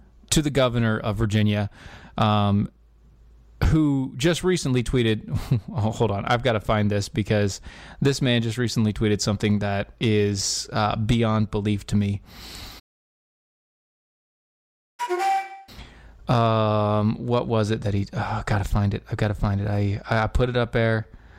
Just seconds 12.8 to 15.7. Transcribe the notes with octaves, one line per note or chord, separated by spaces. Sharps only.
B5
F#4
G5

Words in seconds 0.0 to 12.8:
to the governor of Virginia. Um, who just recently tweeted oh, hold on i've got to find this because this man just recently tweeted something that is uh, beyond belief to me.